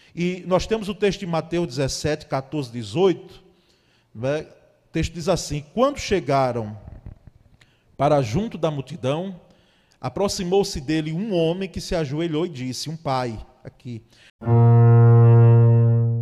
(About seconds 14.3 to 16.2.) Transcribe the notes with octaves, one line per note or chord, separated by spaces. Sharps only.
A#2